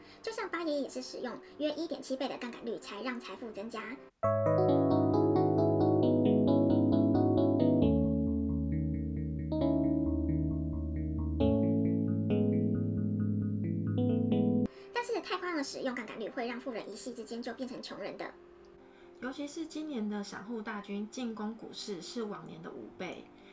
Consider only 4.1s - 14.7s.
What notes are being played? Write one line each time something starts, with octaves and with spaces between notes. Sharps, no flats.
G#2 C#5 E5
D#3 B4 D#5
F#4
D#3 C#4 E4
G#2 D#4 F#4
G#2 E4 G#4
D#3 D#4 F#4
G#2 E4 G#4
G#2 D#4 F#4
G#2 B3 D#4
D#3 G#3 B3
G#2 C#4 E4
G#2 B3 D#4
G#2 C#4 E4
G#2 D#4 F#4
G#2 C#4 E4
D#3 B3 D#4
D#2 A3 C#4
D#2
D#2
D#2
D#3
D#3
D#3
D#3
D#4
D#3 C#4 E4
D#3
D#2
D#3
D#2
D#2
D#3
D#2
G#2 A3 C#4
E3
E3
G#2
G#2 G#3 B3
E3
G#2
G#2
G#2
G#2
E3
G#2
B3
G#2 A3
E3 G#3 B3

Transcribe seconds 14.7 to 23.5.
但是太夸张的使用杠杆率会让富人一夕之间就变成穷人的。尤其是今年的散户大军进攻股市是往年的五倍。